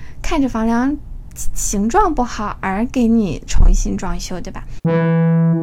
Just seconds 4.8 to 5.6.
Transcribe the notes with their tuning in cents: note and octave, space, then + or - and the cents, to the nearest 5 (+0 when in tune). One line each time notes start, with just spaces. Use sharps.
E3 +0